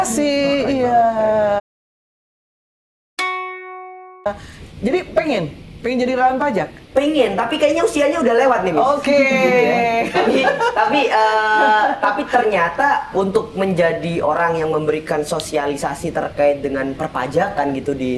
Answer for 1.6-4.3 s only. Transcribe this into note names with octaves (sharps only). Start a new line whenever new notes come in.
F#4